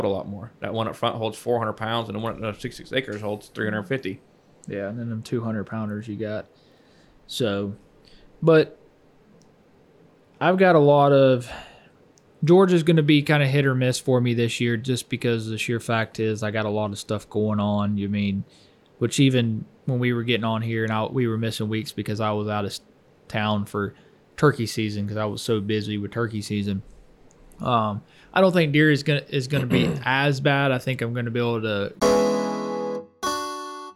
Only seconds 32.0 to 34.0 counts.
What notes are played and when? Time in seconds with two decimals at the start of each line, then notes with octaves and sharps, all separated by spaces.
32.02 E3 G#3 B3 C#4 D4 E4
33.23 D4 F#4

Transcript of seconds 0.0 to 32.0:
a lot more. That one up front holds 400 pounds, and the one at the uh, 66 acres holds 350. Yeah, and then them 200 pounders you got. So, but I've got a lot of. Georgia's going to be kind of hit or miss for me this year just because the sheer fact is I got a lot of stuff going on. You mean, which even when we were getting on here and I, we were missing weeks because I was out of town for turkey season because I was so busy with turkey season. Um, I don't think deer is gonna is gonna be as bad. I think I'm gonna be able to